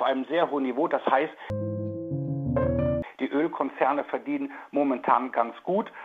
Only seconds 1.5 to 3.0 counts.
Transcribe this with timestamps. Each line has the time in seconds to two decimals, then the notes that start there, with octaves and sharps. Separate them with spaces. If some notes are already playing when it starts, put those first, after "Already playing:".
Already playing: G#2 C5
1.60 E3
1.76 E3
1.94 E3
2.11 C#3
2.27 C#3
2.45 E1
2.56 C5
2.61 E2 C#5
2.78 C#3 D5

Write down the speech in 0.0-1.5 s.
einem sehr hohen Niveau. Das heißt,